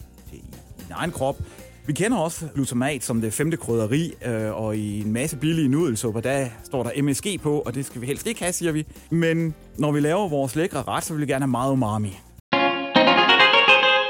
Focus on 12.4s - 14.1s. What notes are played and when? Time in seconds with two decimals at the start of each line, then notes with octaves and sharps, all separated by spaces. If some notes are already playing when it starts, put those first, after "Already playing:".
12.53 C#4 F4
12.96 C4 D#4
13.07 C#4 F4
13.17 F4 G#4
13.29 F#4 A#4
13.40 G#4 C5
13.53 A#4 C#5
13.68 G#4 C5
13.83 G#4 C5